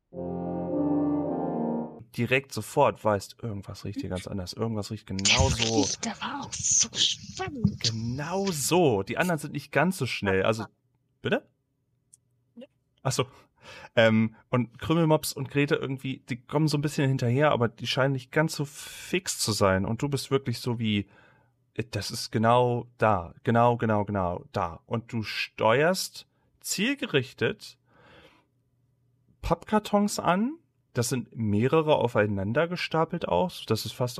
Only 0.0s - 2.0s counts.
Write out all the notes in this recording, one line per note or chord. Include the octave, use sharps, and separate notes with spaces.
F2 C3 F3
D#4
F2 C3 D#3 D4
D#2 D3 F3 C4
A#3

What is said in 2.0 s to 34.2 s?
direkt sofort weißt, irgendwas riecht hier ganz anders, irgendwas riecht genau so. Riecht aber auch so spannend. Genau so. Die anderen sind nicht ganz so schnell. Also, bitte? Ja. Ach so. Ähm, und Krümmelmops und Grete irgendwie, die kommen so ein bisschen hinterher, aber die scheinen nicht ganz so fix zu sein. Und du bist wirklich so wie, das ist genau da, genau, genau, genau da. Und du steuerst zielgerichtet Pappkartons an. Das sind mehrere aufeinander gestapelt auch, dass es fast